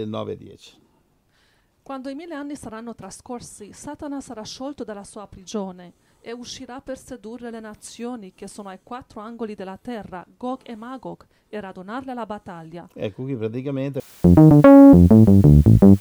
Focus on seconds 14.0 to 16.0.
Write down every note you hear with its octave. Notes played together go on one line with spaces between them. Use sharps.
F2
D#3
D3
C#4
F2
A2
G2
D2
A1
G2